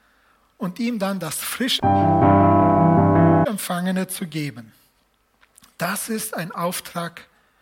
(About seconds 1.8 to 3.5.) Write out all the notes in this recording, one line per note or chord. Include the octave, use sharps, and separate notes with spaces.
G2 G5
E3
G2
E3
E3
E3
G2
E3